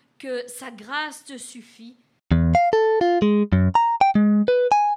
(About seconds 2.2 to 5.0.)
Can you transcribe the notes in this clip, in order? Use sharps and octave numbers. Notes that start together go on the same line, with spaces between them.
E2
F5
A4
F4
G#3
F#2
A#5
G5
G#3
B4
G#5